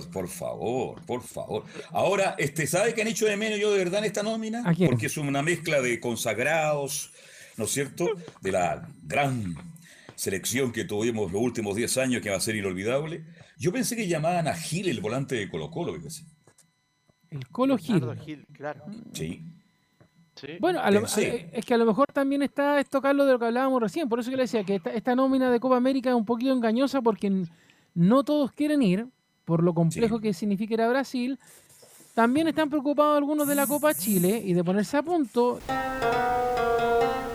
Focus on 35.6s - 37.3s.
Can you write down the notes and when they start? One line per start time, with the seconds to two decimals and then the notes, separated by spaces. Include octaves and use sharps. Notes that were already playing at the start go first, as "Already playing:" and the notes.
35.69 C4
36.02 A#3
36.12 B3
36.57 A#3
36.79 A#3
37.01 C4